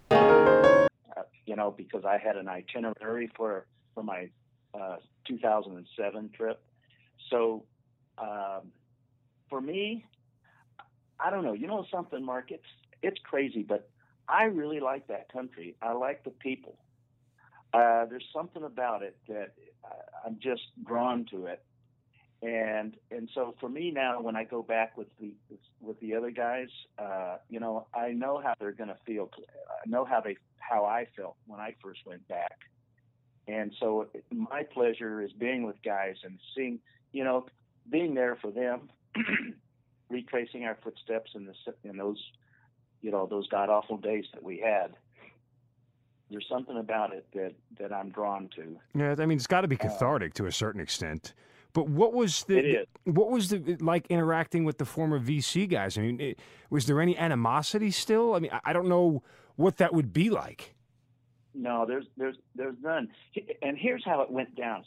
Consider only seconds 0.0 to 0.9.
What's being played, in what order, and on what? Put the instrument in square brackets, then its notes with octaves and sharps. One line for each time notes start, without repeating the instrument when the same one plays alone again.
[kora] D#3 A#3 C#4 [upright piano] G#4
[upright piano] G#4
A#4
C5
C#5